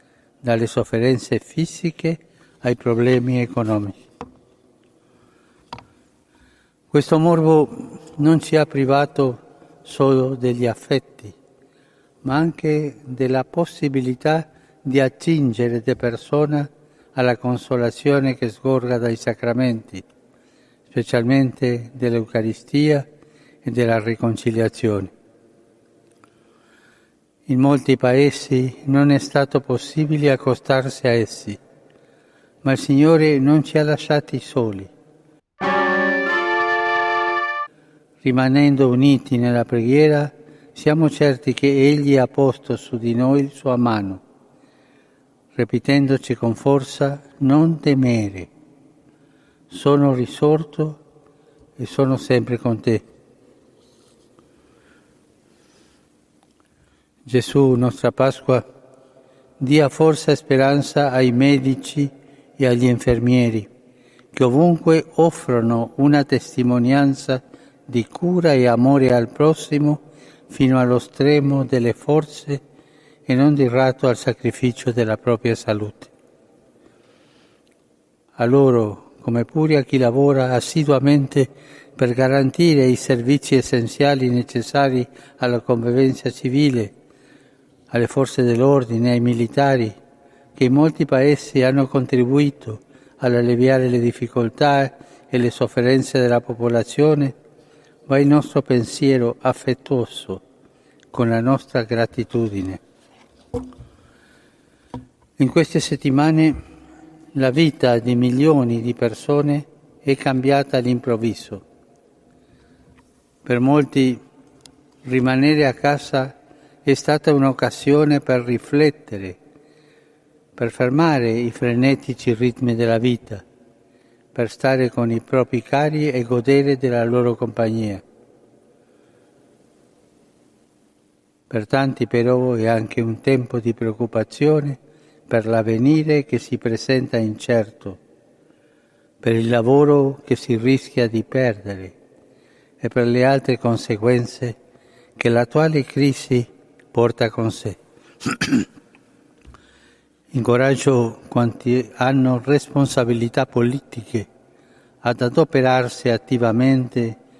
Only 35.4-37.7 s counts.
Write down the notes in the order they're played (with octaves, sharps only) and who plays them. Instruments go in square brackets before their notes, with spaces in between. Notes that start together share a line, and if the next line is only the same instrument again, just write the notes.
[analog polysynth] F#3 G3 C#4 [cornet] D5
[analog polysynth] F4 A4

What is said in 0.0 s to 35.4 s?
dalle sofferenze fisiche ai problemi economici. Questo morbo non ci ha privato solo degli affetti, ma anche della possibilità di attingere de persona alla consolazione che sgorga dai sacramenti, specialmente dell'Eucaristia e della riconciliazione. In molti paesi non è stato possibile accostarsi a essi, ma il Signore non ci ha lasciati soli.